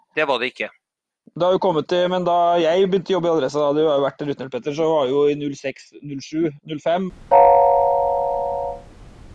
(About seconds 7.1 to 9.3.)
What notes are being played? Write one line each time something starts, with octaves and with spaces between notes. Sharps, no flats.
B4 C#5 F5 F#5 A5 A#5